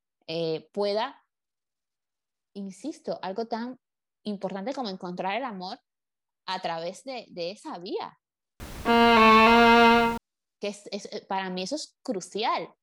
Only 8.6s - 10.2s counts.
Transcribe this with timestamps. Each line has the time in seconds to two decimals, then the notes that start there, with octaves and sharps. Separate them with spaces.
8.87 A#3
9.17 A3
9.47 A#3